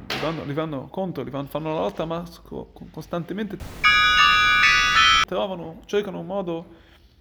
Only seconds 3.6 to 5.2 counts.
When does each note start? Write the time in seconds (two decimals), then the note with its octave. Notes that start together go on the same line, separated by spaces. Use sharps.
3.84 D#6 F#6 G#6 C#7 D7
4.04 F#6
4.17 D6 D#6 A6 C#7 F7
4.63 F#6 A6 B6 C#7 D#7 E7
4.95 E6 F#6 A6 B6 D#7 G7